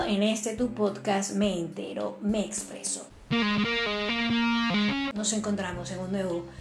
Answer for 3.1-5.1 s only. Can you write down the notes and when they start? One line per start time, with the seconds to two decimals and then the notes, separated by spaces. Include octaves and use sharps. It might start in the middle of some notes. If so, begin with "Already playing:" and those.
3.32 A#3
3.42 G#3
3.58 G#3
3.64 A#3
3.86 G#3
4.09 A#3
4.30 A#3
4.70 F3
4.74 G#3
4.89 C#4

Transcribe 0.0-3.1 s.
En este tu podcast me entero, me expreso.